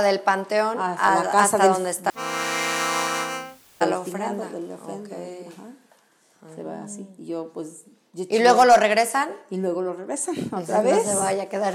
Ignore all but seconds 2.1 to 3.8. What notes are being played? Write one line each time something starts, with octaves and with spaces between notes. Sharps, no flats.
E3 A#3 C4